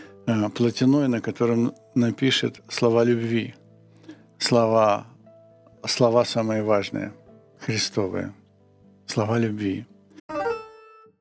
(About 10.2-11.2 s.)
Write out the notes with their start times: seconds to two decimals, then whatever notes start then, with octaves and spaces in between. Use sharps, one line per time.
10.29 D#4
10.35 D4
10.40 G4
10.45 A#4
10.50 A4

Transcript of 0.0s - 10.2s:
э, плотяное, на котором напишет слова любви. Слова, слова самые важные, христовые. Слова любви.